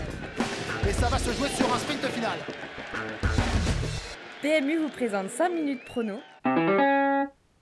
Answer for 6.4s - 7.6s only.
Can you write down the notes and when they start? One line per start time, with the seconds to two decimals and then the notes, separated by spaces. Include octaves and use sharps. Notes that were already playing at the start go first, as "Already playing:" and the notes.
6.45 C3
6.56 E3
6.67 G3
6.78 C#4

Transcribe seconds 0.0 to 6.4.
Et ça va se jouer sur un sprint final. PMU vous présente 5 minutes prono,